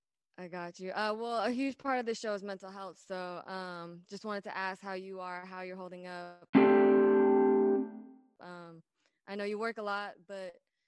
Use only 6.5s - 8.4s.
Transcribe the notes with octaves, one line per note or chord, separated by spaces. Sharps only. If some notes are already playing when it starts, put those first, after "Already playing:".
A3 C4 D4 G4 A4